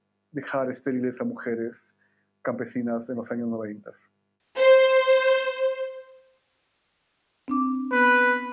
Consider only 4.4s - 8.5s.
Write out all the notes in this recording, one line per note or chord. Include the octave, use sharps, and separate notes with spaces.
C5
C4 D4 D6
B3 B4